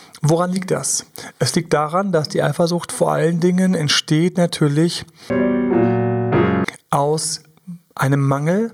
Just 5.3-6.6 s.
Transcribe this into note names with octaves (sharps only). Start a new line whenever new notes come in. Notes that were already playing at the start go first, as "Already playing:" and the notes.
Already playing: E2 B2 G3 C5 C#5
D5
A#2 F#3
F#2 C#3 F3 G#3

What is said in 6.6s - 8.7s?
aus einem Mangel.